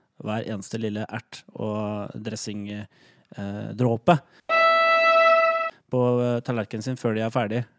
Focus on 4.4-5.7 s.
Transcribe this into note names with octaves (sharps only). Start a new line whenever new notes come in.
E5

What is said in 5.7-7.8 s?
på eh, tallerkenen sin før de er ferdig,